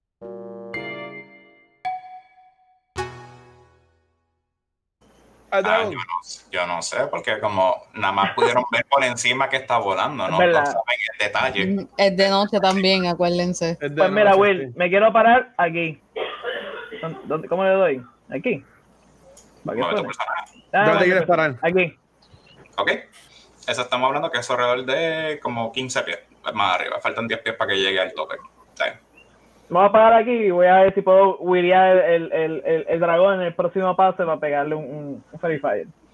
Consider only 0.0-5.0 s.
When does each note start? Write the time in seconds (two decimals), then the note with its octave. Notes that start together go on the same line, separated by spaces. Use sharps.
0.22 A#2 G3 F#4
0.74 C#3 A#3 E4 G#4 D5 C7
1.85 F#5
2.96 E2 B2 F#4 G#5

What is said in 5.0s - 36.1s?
Ah, yo, no, yo, no, sé, porque como nada más pudieron ver por encima que está volando, ¿no? No saben el detalle. Mm, es de noche también, acuérdense. Pues mira, Will, me quiero parar aquí. ¿Dónde, ¿Cómo le doy? Aquí. ¿Dónde ah, quieres parar? Aquí. Ok. Eso estamos hablando que es alrededor de como 15 pies más arriba. Faltan 10 pies para que llegue al tope. Vamos a parar aquí y voy a ver si puedo wiriar el, el, el, el, dragón en el próximo pase para pegarle un, un, Fairy Fire.